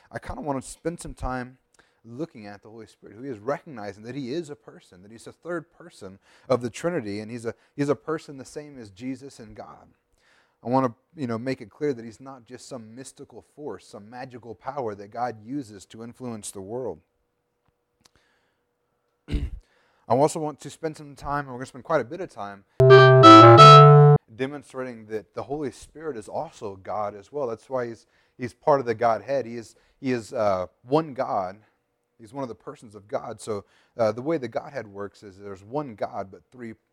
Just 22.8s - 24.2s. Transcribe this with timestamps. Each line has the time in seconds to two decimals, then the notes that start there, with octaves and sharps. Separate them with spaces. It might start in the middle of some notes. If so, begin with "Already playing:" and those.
Already playing: C3
22.90 G4
23.24 A2 E5
23.42 A#2
23.58 D3 E5